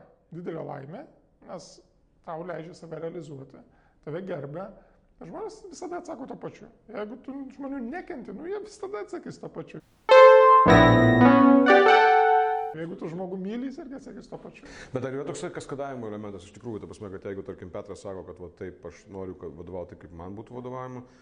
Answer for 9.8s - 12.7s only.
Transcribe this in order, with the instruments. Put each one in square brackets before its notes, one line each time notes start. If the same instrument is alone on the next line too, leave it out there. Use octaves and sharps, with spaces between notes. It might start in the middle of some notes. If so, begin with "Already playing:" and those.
[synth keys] A4 C5
A#1 A2 B3 E4 A#6
B3 C#4
G4 D5 F#5
A4 F#5 G5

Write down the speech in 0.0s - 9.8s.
didelė laimė, nes tau leidžia save realizuoti, tave gerbia. Žmonės visada atsako to pačiu. Jeigu tu žmonių nekenti, nu jie visada atsakys to pačiu.